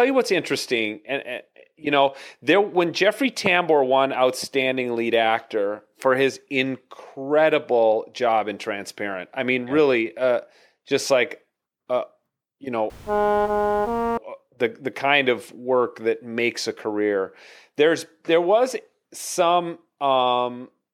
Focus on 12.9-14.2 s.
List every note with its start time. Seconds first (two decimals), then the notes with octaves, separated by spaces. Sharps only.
13.08 G#3
13.47 G#3
13.87 A#3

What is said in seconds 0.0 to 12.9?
you what's interesting, and, and you know, there when Jeffrey Tambor won Outstanding Lead Actor for his incredible job in Transparent. I mean, really, uh, just like, uh, you know,